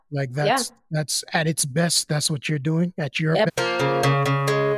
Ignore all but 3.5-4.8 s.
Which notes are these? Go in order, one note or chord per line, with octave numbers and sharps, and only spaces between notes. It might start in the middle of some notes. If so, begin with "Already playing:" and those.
F3 A#3
C#3
C#3
C#3
G#3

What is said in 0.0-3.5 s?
Like that's yeah. that's at its best. That's what you're doing at your I best.